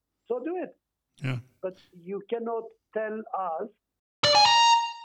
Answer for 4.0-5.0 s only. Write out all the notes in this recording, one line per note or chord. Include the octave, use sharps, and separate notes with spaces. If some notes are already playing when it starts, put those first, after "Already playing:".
D5
G#5
A#5